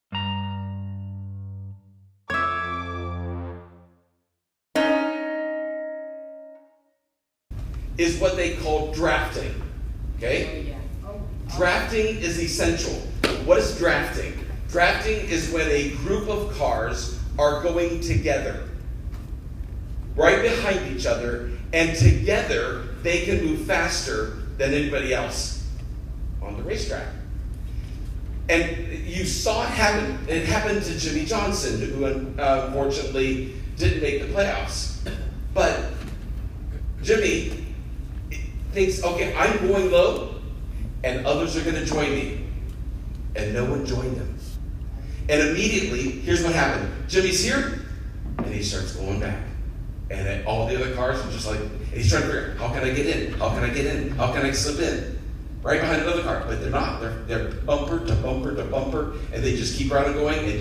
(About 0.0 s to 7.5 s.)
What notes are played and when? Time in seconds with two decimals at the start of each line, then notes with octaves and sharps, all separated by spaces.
0.12 G2 A#5
2.30 F2 C#5 E5 D6 G#6
4.75 C#4 D#4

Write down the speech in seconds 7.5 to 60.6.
is what they call drafting. Okay? Oh, oh, oh. Drafting is essential. What is drafting? Drafting is when a group of cars are going together, right behind each other, and together they can move faster than anybody else on the racetrack. And you saw it happen. It happened to Jimmie Johnson, who uh, unfortunately didn't make the playoffs. But Jimmie thinks, okay, I'm going low, and others are going to join me. And no one joined him. And immediately, here's what happened Jimmie's here, and he starts going back. And all the other cars are just like, and he's trying to figure how can I get in? How can I get in? How can I slip in? Right behind another car. But they're not. They're, they're bumper to bumper to bumper, and they just keep right on going, and